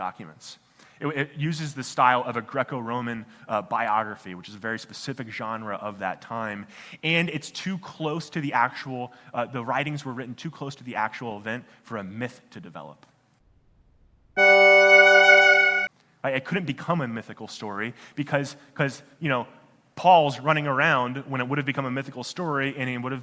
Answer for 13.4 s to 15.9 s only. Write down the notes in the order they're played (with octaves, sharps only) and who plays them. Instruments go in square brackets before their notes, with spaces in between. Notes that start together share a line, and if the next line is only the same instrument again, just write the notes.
[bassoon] G3 [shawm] F#5